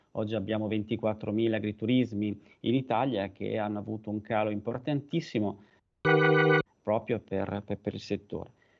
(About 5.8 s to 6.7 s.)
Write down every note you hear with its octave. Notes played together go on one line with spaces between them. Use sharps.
D#3 G4 B4 F#5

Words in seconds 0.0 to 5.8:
Oggi abbiamo 24.000 agriturismi in Italia che hanno avuto un calo importantissimo